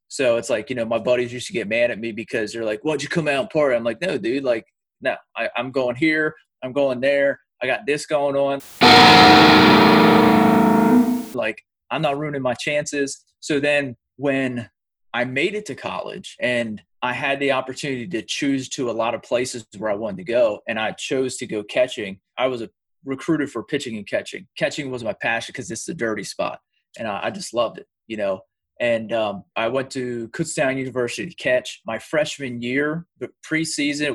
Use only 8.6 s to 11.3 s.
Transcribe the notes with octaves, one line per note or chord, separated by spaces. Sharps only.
A3 B3 D#4 A#4 F#5 A5